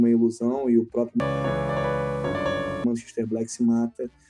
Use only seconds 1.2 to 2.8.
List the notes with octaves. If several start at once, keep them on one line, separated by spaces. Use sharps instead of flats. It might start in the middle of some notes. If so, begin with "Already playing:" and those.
Already playing: C#2 C#3 E3 B4 C#5 D5
C#2 C#3 E3 C#5
D5
C#5
B4
G1 F#2 D3 C#5
D5
C#5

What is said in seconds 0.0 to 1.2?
uma ilusão e o próprio